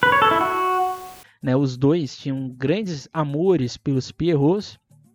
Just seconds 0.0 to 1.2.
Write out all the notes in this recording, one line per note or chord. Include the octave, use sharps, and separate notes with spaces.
B4
C#5
A4
E4
F#4